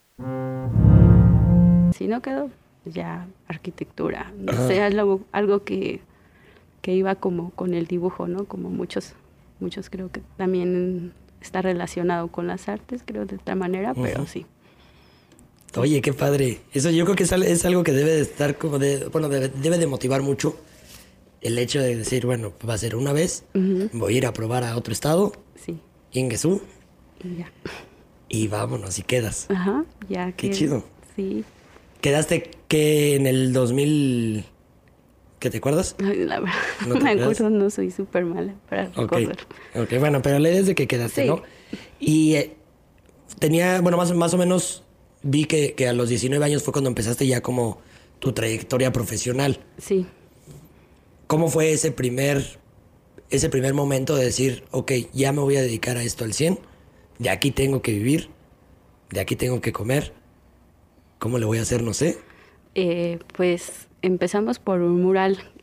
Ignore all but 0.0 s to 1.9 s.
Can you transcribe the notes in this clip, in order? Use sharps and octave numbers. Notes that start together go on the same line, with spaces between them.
C3
G#1 C#2 A#2 D#3 F3
F3